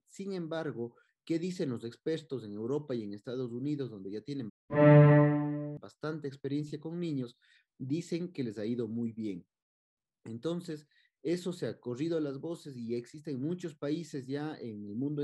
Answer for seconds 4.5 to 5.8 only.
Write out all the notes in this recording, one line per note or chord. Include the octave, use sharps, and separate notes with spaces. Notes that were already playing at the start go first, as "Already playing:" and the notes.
D3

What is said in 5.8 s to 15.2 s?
bastante experiencia con niños? Dicen que les ha ido muy bien. Entonces, eso se ha corrido a las voces y existen muchos países ya en el mundo